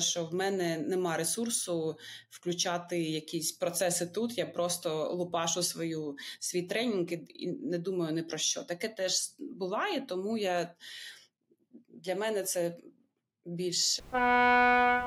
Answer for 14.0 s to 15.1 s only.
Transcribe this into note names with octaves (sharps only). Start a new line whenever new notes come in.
B3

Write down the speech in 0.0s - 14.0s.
що в мене нема ресурсу включати якісь процеси тут. Я просто лупашу свою свій тренінг і не думаю ні про що. Таке теж буває, тому я для мене це більш